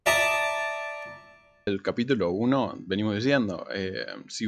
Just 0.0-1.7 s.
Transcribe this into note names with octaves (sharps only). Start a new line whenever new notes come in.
D5 E5 A5 A#5 D#6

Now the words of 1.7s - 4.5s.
el capítulo 1 venimos diciendo. Eh, si